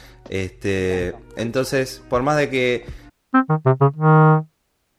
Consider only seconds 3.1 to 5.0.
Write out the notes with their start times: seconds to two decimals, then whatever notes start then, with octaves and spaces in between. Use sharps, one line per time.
3.34 C4
3.49 D#3
3.66 C3
3.81 C#3
3.96 D#3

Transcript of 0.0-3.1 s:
Este, entonces, por más de que